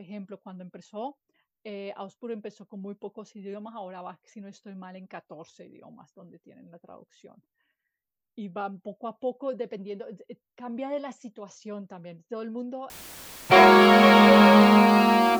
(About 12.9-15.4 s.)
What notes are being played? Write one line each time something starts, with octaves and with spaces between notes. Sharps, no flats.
F#3 G#3 A#3 E4 A#4 C#5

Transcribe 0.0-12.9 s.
ejemplo, cuando empezó, eh, Auspur empezó con muy pocos idiomas, ahora va, si no estoy mal, en 14 idiomas donde tienen la traducción y van poco a poco, dependiendo, eh, cambia de la situación también. Todo el mundo,